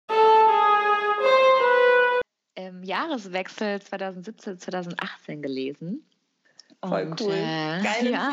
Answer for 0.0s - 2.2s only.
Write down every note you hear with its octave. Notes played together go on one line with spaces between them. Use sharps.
A4
G#4
C5
B4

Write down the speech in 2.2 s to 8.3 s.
im Jahreswechsel 2017, 2018 gelesen. Voll und, cool. Äh, Geil ja.